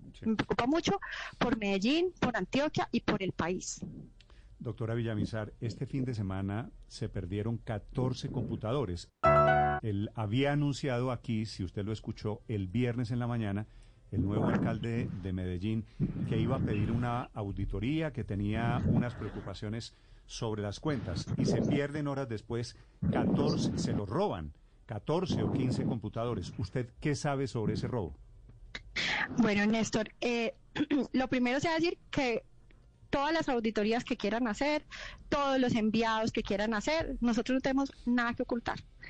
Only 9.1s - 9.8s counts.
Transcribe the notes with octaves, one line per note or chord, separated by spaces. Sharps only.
D2 E5 E6
E6
F#5 F#6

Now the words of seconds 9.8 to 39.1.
Él había anunciado aquí, si usted lo escuchó, el viernes en la mañana, el nuevo alcalde de Medellín, que iba a pedir una auditoría, que tenía unas preocupaciones sobre las cuentas y se pierden horas después 14, se los roban, 14 o 15 computadores. ¿Usted qué sabe sobre ese robo? Bueno, Néstor, eh, lo primero se va a decir que todas las auditorías que quieran hacer, todos los enviados que quieran hacer, nosotros no tenemos nada que ocultar.